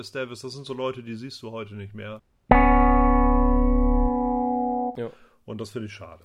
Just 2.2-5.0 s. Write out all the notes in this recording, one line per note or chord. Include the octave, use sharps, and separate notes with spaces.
D1 B3 C#4